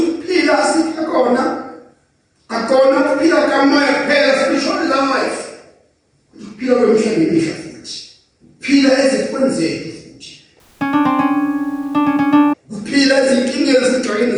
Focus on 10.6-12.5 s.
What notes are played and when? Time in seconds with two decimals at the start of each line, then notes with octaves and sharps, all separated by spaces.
10.81 C#4
10.93 D4
11.05 C4
11.19 C#4
11.95 D4
12.06 C#4
12.19 C#4
12.32 D4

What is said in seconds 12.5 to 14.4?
Ukuphila ezinkingeni ezigcwele